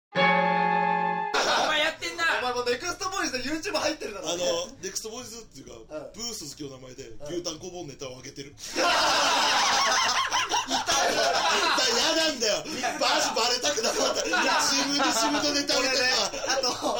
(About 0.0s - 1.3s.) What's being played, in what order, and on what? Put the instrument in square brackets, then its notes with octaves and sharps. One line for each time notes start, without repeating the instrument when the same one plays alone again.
[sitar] A2 F3 C#5 [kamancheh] G#4 A5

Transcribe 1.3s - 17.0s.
前やってんおな。前もうネクストボーイズで YouTube 入ってるだろ。あの、ネクストボーイズっていうか、うん。ブース好きの名前で、牛タンコボンネタを上げてる。痛い。嫌なんだよ。マジバレたくなかった。自分で自分のネタ上げて俺ねた、あと、